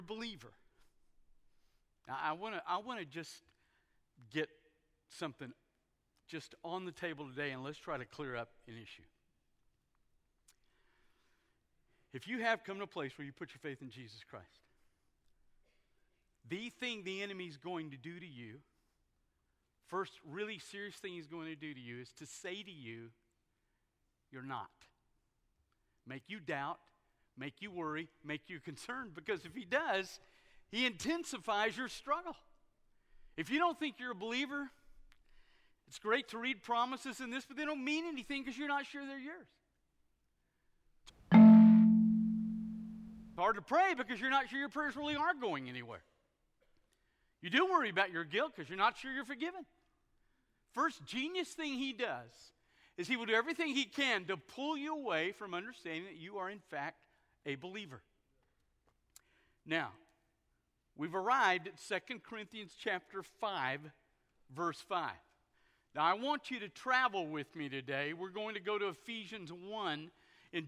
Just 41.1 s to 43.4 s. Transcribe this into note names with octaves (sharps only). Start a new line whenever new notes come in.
F3 A3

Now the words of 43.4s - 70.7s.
hard to pray because you're not sure your prayers really are going anywhere. You do worry about your guilt because you're not sure you're forgiven. First genius thing he does is he will do everything he can to pull you away from understanding that you are, in fact, a believer. Now, we've arrived at 2 Corinthians chapter 5, verse 5. Now, I want you to travel with me today. We're going to go to Ephesians 1 in